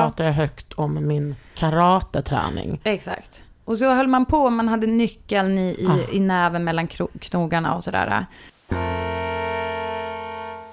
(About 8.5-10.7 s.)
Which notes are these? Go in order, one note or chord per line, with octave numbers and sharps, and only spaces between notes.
F2 A3 A#4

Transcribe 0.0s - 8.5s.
pratar jag högt om min karateträning. Exakt. Och så höll man på, man hade nyckeln i, i, Ah. i näven mellan knogarna och sådär.